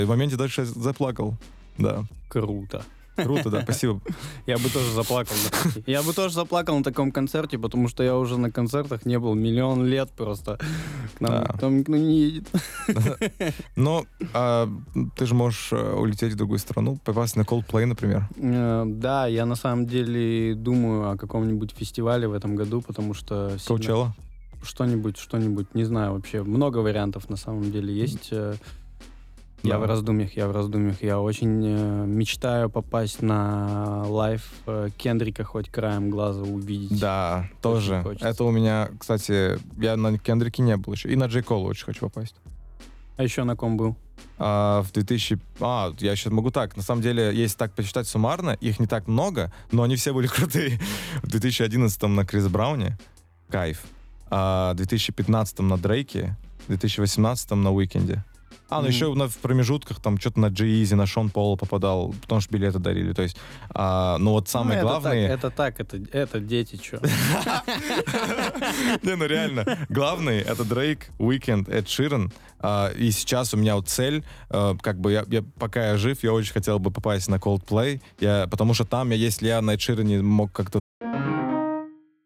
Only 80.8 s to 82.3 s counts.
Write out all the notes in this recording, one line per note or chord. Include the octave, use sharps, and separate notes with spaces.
A#3
C#3
D#3
C3
D#4